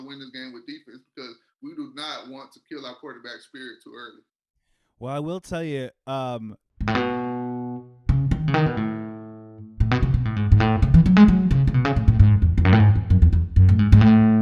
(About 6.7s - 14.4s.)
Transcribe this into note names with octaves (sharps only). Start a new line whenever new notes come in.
G#2
A2
B2
C#3
D#3
C#3
D#3
B2
A2
A2
B2
C#3
B2
A2
G#2
G#2
A2
C#3
E3
F#3
G#3
F#3
C#3
C#3
B2
C#3
A2
A2
G#2
E2
E2
F#2
A2
G#2
E2
F#2
E2
E2
F#2
A2
G#2
G#2
A2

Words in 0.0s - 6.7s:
win this game with defense because we do not want to kill our quarterback spirit too early. Well, I will tell you, um,